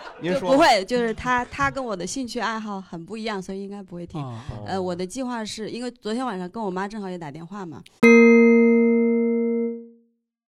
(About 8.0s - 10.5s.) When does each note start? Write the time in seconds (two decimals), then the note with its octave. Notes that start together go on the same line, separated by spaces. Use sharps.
8.03 A#3 A#4 C7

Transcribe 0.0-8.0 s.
您说就不会，就是他他跟我的兴趣爱好很不一样，所以应该不会听。啊呃，我的计划是因为昨天晚上跟我妈正好也打电话嘛，